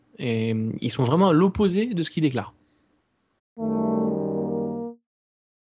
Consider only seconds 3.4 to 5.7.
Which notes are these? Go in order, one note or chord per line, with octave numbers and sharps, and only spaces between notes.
F#2 D#3 G3 A3
A#3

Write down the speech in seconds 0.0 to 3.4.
Et ils sont vraiment à l'opposé de ce qu'ils déclarent.